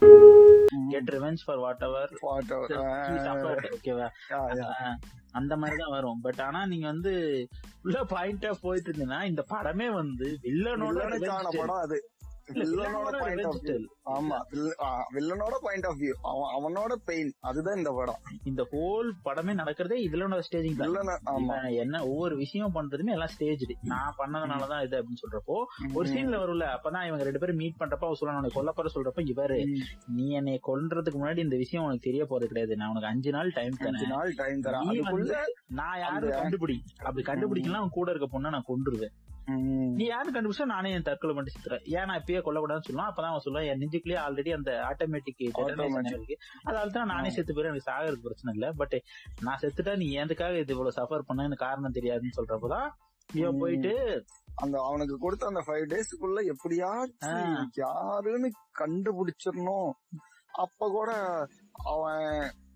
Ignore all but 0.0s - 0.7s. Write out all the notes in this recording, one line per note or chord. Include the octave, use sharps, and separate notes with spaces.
G#4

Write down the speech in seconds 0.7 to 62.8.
get revenge for whatever Whatever. ஓகேவா. அந்த மாதிரி தான் வரும் பட் ஆனா நீங்க வந்து உள்ள பாயிண்ட் போயிட்டு இருந்தீங்கன்னா இந்த படமே வந்து வில்லனோட revenge tale. படம் அது வில்லனோட வில்லனோட point of revenge view tale. ஆமா வில்- ஆ, வில்லனோட பாயிண்ட் ஆஃப் வியூ அவனோட பெயின் அதுதான் இந்த படம். இந்த ஹோல் படமே நடக்கிறதே வில்லனோட ஸ்டேஜிங் என்ன ஒவ்வொரு விஷயம் பண்றதுமே எல்லாம் ஸ்டேஜ் நான் பண்ணதுனாலதான் இது அப்படின்னு சொல்றப்போ ஒரு சீன்ல வரும்ல அப்பதான் இவங்க ரெண்டு பேரும் மீட் பண்றப்ப அவர் சொல்ல உனக்கு கொல்லப்பட சொல்றப்ப இவரு நீ என்னை கொல்றதுக்கு முன்னாடி இந்த விஷயம் உனக்கு தெரிய போறது கிடையாது. நான் உனக்கு அஞ்சு நாள் டைம் அஞ்சு நாள் டைம் தரேன். நான் யாரும் அந்த- கண்டுபிடி அப்படி கண்டுபிடிக்கலாம் அவன் கூட இருக்க பொண்ணை நான் கொண்டுருவேன் நீ யாரும் கண்டுபிடிச்சா நானே என் தற்கொலை பண்ணி சுத்துறேன். ஏன் நான் இப்பயே கொல்லக்கூடாதுன்னு சொல்லுவான்? அப்பதான் அவன் சொல்லுவான் என் நெஞ்சுக்குள்ளேயே ஆல்ரெடி அந்த ஆட்டோமேட்டிக். இருக்கு. தான் நானே செத்து போயிரு எனக்கு சாகிறதுக்கு பிரச்சனை இல்ல. பட் நான் செத்துட்டா நீ எதுக்காக இது இவ்வளவு சஃபர் பண்ண? காரணம் தெரியாதுன்னு சொல்றப்பதான் இவன் போயிட்டு அந்த அவனுக்கு கொடுத்த அந்த ஃபைவ் டேஸ்க்குள்ள எப்படியாச்சும். யாருன்னு கண்டுபிடிச்சிடணும். அப்ப கூட அவன்